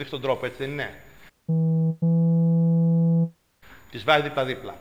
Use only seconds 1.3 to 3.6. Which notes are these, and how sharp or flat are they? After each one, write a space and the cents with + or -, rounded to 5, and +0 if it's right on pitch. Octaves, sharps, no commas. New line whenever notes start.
E3 -30
E3 +15